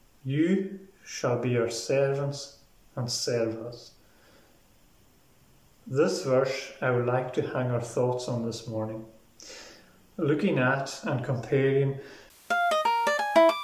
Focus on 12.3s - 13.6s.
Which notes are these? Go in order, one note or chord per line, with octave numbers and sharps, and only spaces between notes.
F5
D#5
A#4
D5
G#5
E4
D6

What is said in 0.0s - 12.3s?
you shall be our servants and serve us. This verse I would like to hang our thoughts on this morning, looking at and comparing